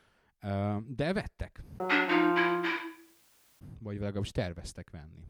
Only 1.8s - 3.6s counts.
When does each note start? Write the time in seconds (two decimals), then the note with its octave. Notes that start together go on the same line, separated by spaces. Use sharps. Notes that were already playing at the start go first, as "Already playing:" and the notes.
Already playing: F#3
1.90 D4
2.08 F3 D#4
2.36 E4
2.63 E4